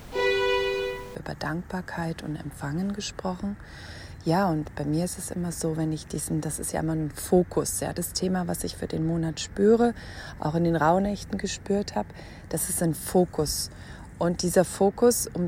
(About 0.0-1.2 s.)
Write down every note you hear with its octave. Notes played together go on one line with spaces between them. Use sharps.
G4 B4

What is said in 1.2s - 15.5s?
über Dankbarkeit und Empfangen gesprochen. Ja, und bei mir ist es immer so, wenn ich diesen, das ist ja immer ein Fokus, ja, das Thema, was ich für den Monat spüre, auch in den Rauhnächten gespürt habe, das ist ein Fokus. Und dieser Fokus, um